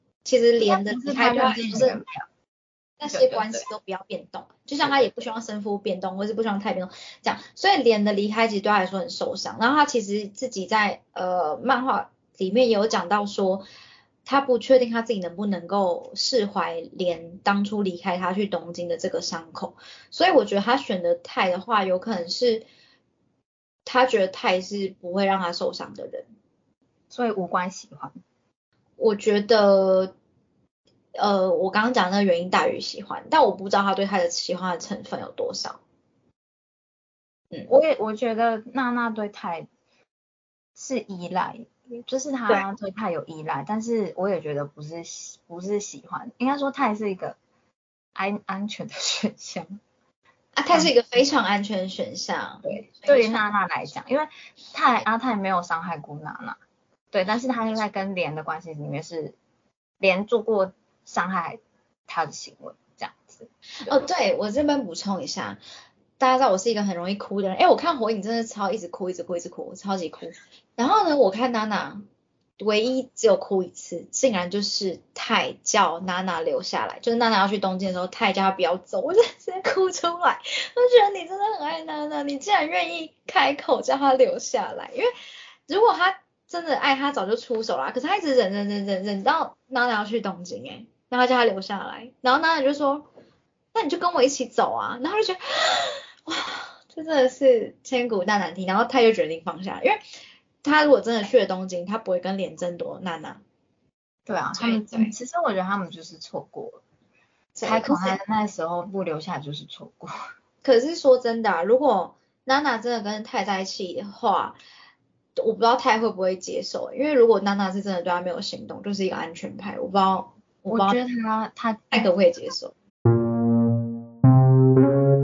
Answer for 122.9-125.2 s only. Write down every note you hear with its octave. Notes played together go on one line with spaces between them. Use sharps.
A#2
C3
C3
C#3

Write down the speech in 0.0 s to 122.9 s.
其实连的离开他就是。那些关系都不要变动，就像她也不希望生夫变动，或是不希望太变动这样，所以莲的离开其实对她来说很受伤。然后她其实自己在呃漫画里面有讲到说，他不确定他自己能不能够释怀连当初离开他去东京的这个伤口，所以我觉得他选的泰的话，有可能是他觉得泰是不会让他受伤的人，所以无关喜欢。我觉得，呃，我刚刚讲那个原因大于喜欢，但我不知道他对他的喜欢的成分有多少。嗯，我也我觉得娜娜对泰是依赖。就是他对泰有依赖，但是我也觉得不是不是喜欢，应该说泰是一个安安全的选项啊，泰是一个非常安全的选项。对，对于娜娜来讲，因为泰阿泰没有伤害过娜娜，对，但是他在跟莲的关系里面是莲做过伤害他的行为这样子。哦，对我这边补充一下。大家知道我是一个很容易哭的人，哎，我看火影真的超一直哭，一直哭，一直哭，超级哭。然后呢，我看娜娜唯一只有哭一次，竟然就是太叫娜娜留下来，就是娜娜要去东京的时候，太叫她不要走，我就直接哭出来。我觉得你真的很爱娜娜，你竟然愿意开口叫她留下来，因为如果她真的爱她，早就出手了。可是她一直忍忍忍忍忍到娜娜要去东京，哎，然后叫她留下来，然后娜娜就说，那你就跟我一起走啊，然后就觉得。哇，这真的是千古大难题。然后他就决定放下，因为他如果真的去了东京，他不会跟脸争夺娜娜。对啊，他们其实我觉得他们就是错过了。开口他那时候不留下就是错过。可是说真的，如果娜娜真的跟泰在一起的话，我不知道泰会不会接受。因为如果娜娜是真的对他没有行动，就是一个安全派，我不知道。我觉得他他泰可不可以接受？